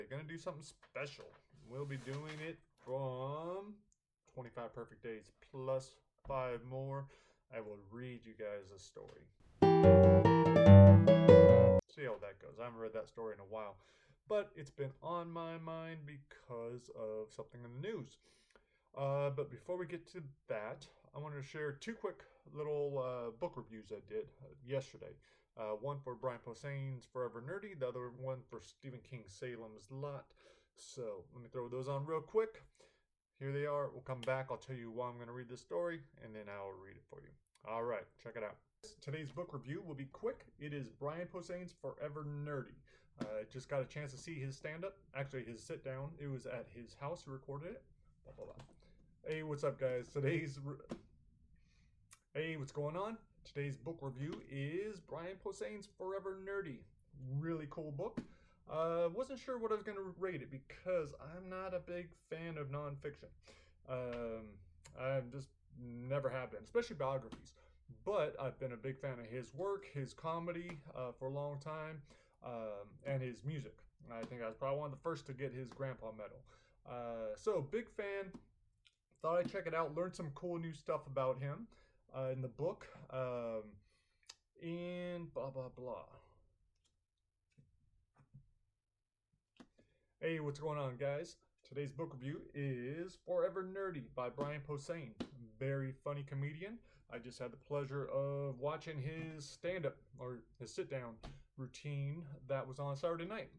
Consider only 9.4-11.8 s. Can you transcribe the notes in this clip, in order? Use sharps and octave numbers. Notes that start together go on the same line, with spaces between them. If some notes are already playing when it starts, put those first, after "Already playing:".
E3 G4
F#2
E3
E3 A#4
E3
D5
G2
E3
E3 C#5
F#2 B4
A#2